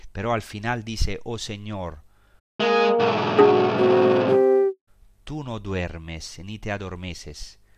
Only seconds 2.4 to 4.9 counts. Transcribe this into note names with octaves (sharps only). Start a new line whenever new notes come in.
G#3 A#3 G#4
B1 G#2
D4 F#4 G#4
C4 F#4
G4